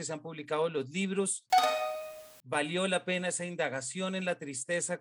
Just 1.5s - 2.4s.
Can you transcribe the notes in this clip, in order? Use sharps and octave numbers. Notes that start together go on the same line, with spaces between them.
F#5
D#6
D#5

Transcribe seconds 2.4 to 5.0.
¿Valió la pena esa indagación en la tristeza?